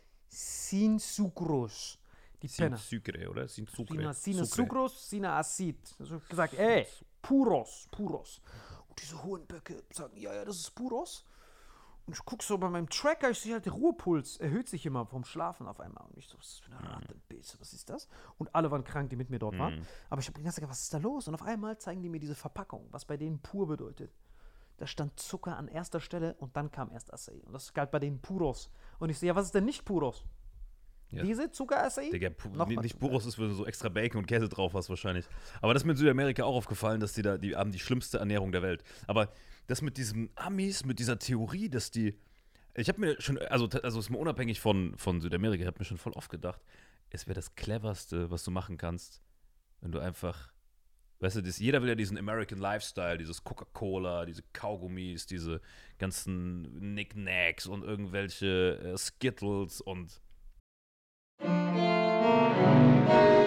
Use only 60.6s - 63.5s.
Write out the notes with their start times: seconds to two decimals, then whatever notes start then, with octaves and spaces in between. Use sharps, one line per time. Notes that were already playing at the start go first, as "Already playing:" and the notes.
61.40 F3 D4
61.75 A3 F4
62.20 B2 D3 A#3
62.54 G#2 E3 F#3
63.07 A#3 D#4 F#4 G#4